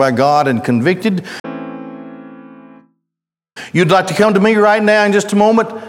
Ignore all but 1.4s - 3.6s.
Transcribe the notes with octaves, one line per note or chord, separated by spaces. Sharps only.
E3 A3 C4 C#4